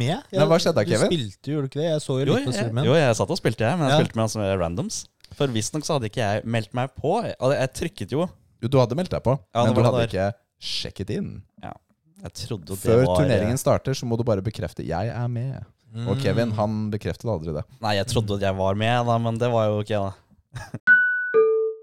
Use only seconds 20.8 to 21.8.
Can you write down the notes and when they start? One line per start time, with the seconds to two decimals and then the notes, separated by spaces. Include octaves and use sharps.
20.87 F#6
21.34 A4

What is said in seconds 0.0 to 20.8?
med? Nei, hva skjedde da, Du Kevin? spilte jo, gjorde du ikke det? Jeg så jo Jo, litt på jeg, streamen. jo, jeg satt og spilte, jeg, men jeg Ja. spilte med altså randoms. For visstnok så hadde ikke jeg meldt meg på. Altså, jeg trykket jo. Jo, du hadde meldt deg på, Ja, men du hadde der. ikke sjekket inn. Jeg trodde det Før var turneringen starter, så må du bare bekrefte 'jeg er med'. Mm. Og Kevin han bekreftet aldri det. Nei, jeg trodde at jeg var med, da, men det var jo ikke da.